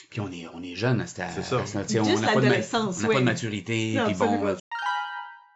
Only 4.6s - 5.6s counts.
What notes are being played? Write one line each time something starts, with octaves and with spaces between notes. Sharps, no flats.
G#5 A#5 B5 F6 G6